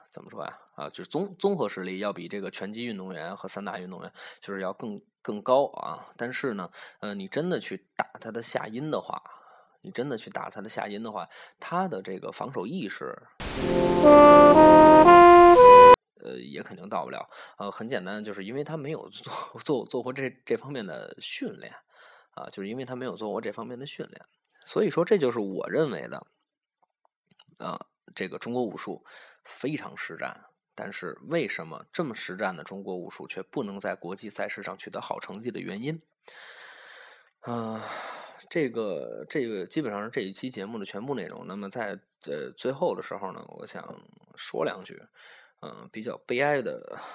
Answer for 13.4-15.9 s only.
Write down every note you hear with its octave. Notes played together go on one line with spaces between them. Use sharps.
D2 C3 F3
D4
D#4
F4
D#2 D#3 G3 B4